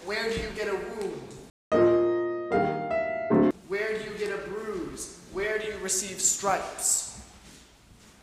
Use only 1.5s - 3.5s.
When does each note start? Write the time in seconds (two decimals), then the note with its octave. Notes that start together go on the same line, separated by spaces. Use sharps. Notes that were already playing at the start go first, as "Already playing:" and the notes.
1.72 A#2 F3 A#3 D#5
2.51 D#3 G3 A#3 F5
2.91 E5
3.30 D3 F#3 A3 C4